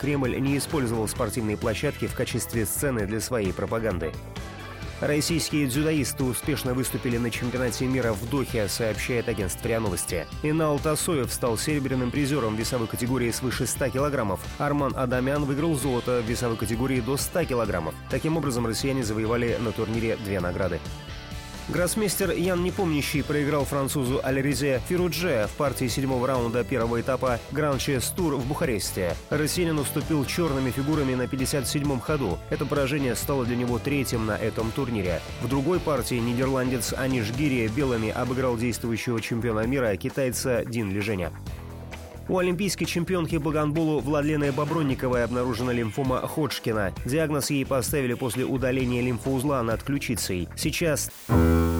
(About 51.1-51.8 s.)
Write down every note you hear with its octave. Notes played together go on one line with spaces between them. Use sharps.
E2